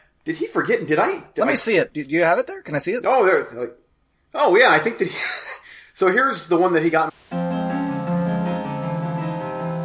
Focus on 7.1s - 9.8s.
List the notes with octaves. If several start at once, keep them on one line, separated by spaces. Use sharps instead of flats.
F3 C4
G#3 C4
F2 C#4
D3
F3
G#3
F2 D#4
D3
E3
F2
F2 D#4 E4
C3
E3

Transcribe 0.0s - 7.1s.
did he forget? Did I? Did Let I, me see it. Do do you have it there? Can I see it? Oh, there. Like, oh, yeah. I think that. He, so here's the one that he got